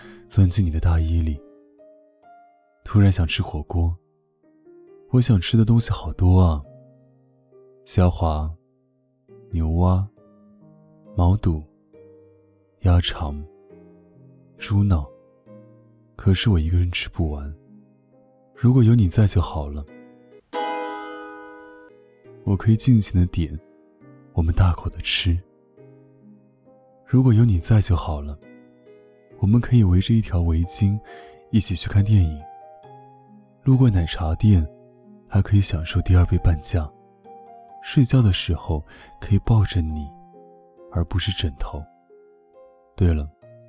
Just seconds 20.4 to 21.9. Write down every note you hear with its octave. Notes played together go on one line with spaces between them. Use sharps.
D#4 G#4 B4 D#5 E5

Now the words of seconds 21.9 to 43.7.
我可以尽情的点，我们大口的吃。如果有你在就好了。我们可以围着一条围巾，一起去看电影。路过奶茶店，还可以享受第二杯半价。睡觉的时候可以抱着你，而不是枕头。对了，